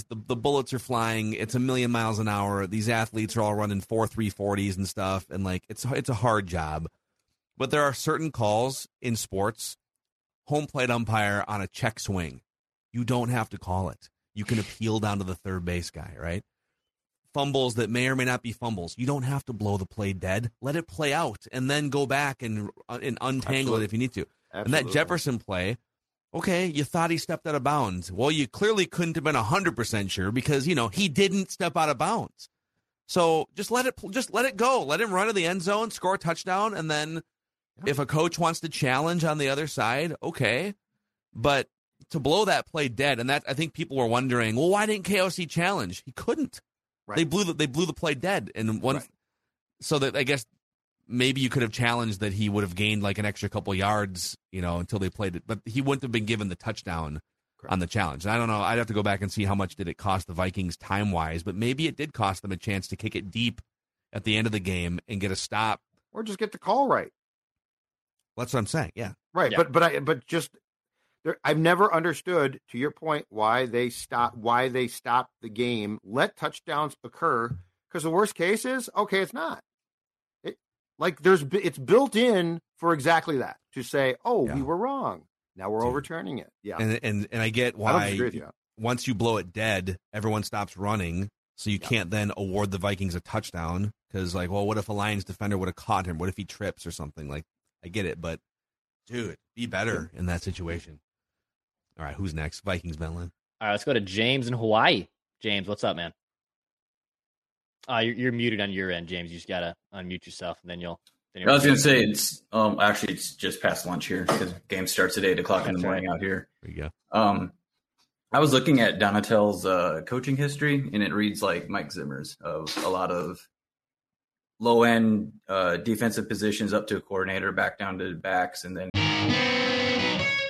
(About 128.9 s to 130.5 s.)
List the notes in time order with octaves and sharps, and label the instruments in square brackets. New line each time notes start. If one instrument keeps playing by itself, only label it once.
[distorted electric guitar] G#2 A#4
B3 C4
F#3 B4
C#5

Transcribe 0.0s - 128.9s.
The, the bullets are flying. It's a million miles an hour. These athletes are all running four three forties and stuff, and like it's it's a hard job. But there are certain calls in sports. Home plate umpire on a check swing, you don't have to call it. You can appeal down to the third base guy, right? Fumbles that may or may not be fumbles. You don't have to blow the play dead. Let it play out, and then go back and uh, and untangle it if you need to. And that Jefferson play, okay, you thought he stepped out of bounds. Well, you clearly couldn't have been hundred percent sure because you know he didn't step out of bounds. So just let it just let it go. Let him run to the end zone, score a touchdown, and then if a coach wants to challenge on the other side, okay. But to blow that play dead, and that I think people were wondering, well, why didn't KOC challenge? He couldn't. They blew the they blew the play dead, and one so that I guess maybe you could have challenged that he would have gained like an extra couple yards, you know, until they played it, but he wouldn't have been given the touchdown on the challenge. And I don't know. I'd have to go back and see how much did it cost the Vikings time wise, but maybe it did cost them a chance to kick it deep at the end of the game and get a stop. Or just get the call right. That's what I'm saying. Yeah. Right, Yeah. but but I but just there, I've never understood to your point why they stop why they stop the game. Let touchdowns occur because the worst case is okay, it's not. It like there's it's built in for exactly that to say, oh, we were wrong. Now we're overturning it. Yeah, And and and I get why with you. once you blow it dead, everyone stops running, so you can't then award the Vikings a touchdown because like, well, what if a Lions defender would have caught him? What if he trips or something? Like, I get it, but dude, be better in that situation. All right, who's next? Vikings, Melon. All right, let's go to James in Hawaii. James, what's up, man? Uh, you're, you're muted on your end, James. You just gotta unmute yourself, and then you'll. Then I was going to say it's um actually it's just past lunch here because game starts at eight o'clock in the morning right. out here. There you go. Um, I was looking at Donatell's uh, coaching history, and it reads like Mike Zimmer's of a lot of low end uh, defensive positions up to a coordinator, back down to backs, and then